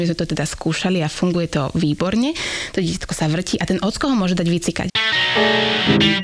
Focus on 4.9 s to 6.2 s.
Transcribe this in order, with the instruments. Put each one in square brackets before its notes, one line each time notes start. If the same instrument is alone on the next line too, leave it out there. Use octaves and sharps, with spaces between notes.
[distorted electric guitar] A3
F#3 D#4
[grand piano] A3 G#4 D5
[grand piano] G2 C3 [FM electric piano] D#3 G#3 E4
[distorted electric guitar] G3 [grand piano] F7